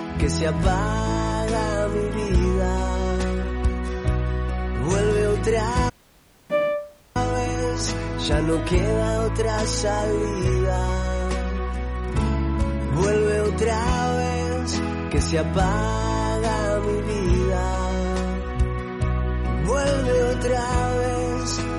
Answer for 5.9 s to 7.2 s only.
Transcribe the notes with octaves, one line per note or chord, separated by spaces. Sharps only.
D5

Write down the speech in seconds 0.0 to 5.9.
que se apaga mi vida. Vuelve otra